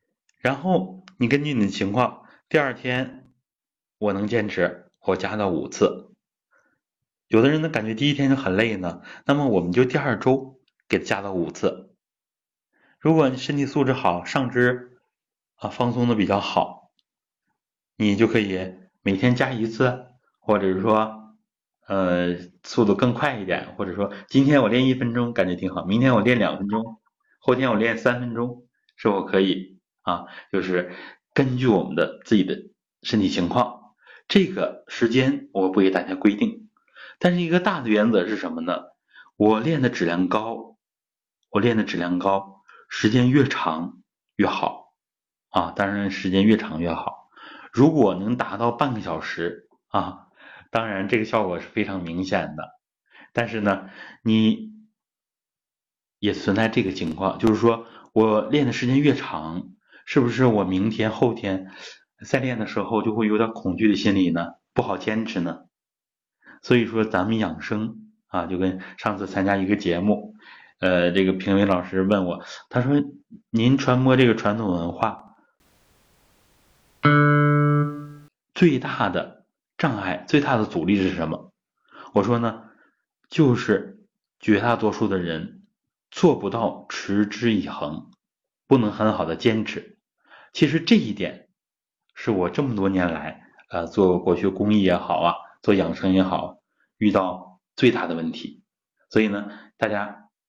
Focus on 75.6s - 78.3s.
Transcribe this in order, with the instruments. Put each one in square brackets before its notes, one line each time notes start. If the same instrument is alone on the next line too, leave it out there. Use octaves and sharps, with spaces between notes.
[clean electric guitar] D3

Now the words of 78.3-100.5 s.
最大的障碍、最大的阻力是什么？”我说呢，就是绝大多数的人做不到持之以恒，不能很好的坚持。其实这一点是我这么多年来啊，做国学公益也好啊，做养生也好，遇到最大的问题。所以呢，大家